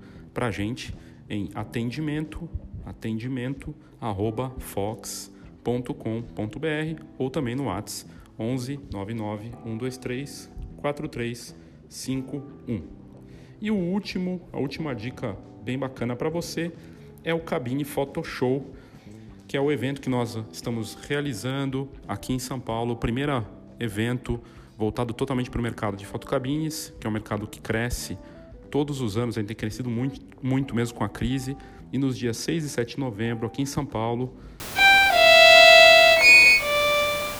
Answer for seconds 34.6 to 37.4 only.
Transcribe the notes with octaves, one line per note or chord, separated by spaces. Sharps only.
G5
E5 F5
C#7 D#7
D5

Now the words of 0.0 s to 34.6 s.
para a gente em atendimento atendimento arroba www.cafeinacultura.com.br ou também no WhatsApp 11 99 123 4351. E o último, a última dica bem bacana para você é o Cabine Photo Show, que é o evento que nós estamos realizando aqui em São Paulo, o primeiro evento voltado totalmente para o mercado de fotocabines, que é um mercado que cresce todos os anos, a gente tem crescido muito, muito mesmo com a crise, e nos dias 6 e 7 de novembro, aqui em São Paulo,